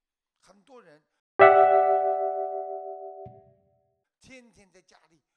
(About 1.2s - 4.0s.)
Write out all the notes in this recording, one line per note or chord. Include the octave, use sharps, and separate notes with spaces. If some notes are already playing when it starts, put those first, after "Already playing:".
G4 D5 E5 F#5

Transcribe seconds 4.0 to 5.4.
天天在家里，